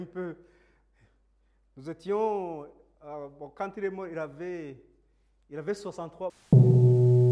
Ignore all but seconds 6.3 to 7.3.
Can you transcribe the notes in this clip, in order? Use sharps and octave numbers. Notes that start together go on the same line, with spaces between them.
B2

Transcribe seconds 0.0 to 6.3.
un peu. Nous étions, euh, quand il est mort, il avait, il avait 63,